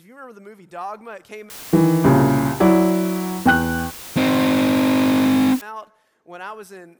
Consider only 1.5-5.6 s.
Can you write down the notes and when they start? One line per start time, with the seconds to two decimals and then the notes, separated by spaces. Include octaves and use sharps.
1.73 D#3 E3
2.04 C2 A#2 C#3
2.60 F#3 E4 D5
3.46 E2 G5 F#6
4.17 C4 D#4